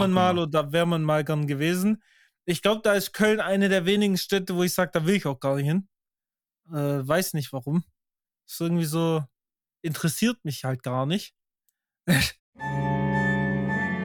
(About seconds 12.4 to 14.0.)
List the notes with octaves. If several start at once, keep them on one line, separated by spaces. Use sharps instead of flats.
D2 C#3 G3 A5
A5
F#2 E3 A3 A5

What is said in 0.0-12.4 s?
man mal oder da wäre man mal gern gewesen. Ich glaube, da ist Köln eine der wenigen Städte, wo ich sage, da will ich auch gar nicht hin. Äh, weiß nicht warum. Ist irgendwie so, interessiert mich halt gar nicht.